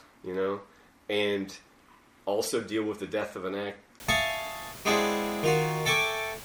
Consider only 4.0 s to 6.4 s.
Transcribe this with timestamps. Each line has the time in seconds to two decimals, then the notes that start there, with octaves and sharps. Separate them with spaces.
4.09 E5 F5 G#5 A5 C#6 D#6
4.85 G#3 B3 C4 D4 E4 G#4
5.43 D#3 F4 F#4
5.86 A4 E5 G5 G#5 C#6 D6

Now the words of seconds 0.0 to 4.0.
you know, and also deal with the death of an act,